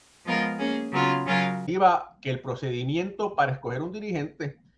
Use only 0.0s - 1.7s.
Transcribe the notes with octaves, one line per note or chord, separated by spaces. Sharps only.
F3 G#3 B3 F4 A#4
A#3 C#4 G#4
C#3 F#3 B3 F4
C#3 F#3 C#4 F4 A#4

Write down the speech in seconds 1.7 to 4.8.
iba, que el procedimiento para escoger un dirigente